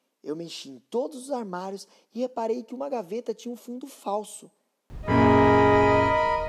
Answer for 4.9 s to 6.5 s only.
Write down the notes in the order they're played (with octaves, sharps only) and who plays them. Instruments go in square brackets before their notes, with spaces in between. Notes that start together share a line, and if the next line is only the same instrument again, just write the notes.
[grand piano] F#2 A#2 [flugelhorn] G#4 [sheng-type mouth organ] A#4 B5 [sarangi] D#5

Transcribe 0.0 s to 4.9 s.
Eu mexi em todos os armários e reparei que uma gaveta tinha um fundo falso.